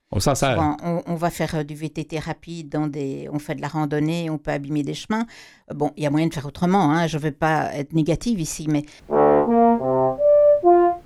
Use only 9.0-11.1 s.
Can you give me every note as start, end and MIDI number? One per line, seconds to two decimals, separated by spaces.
9.11 9.40 38
9.46 9.72 58
9.79 10.08 48
10.20 10.52 74
10.64 10.89 65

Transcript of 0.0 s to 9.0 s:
On s'en sert. on, va faire euh, du VTT rapide, dans des, on fait de la randonnée, on peut abîmer des chemins. Bon, il y a moyen de faire autrement, hein, je ne veux pas être négative ici, mais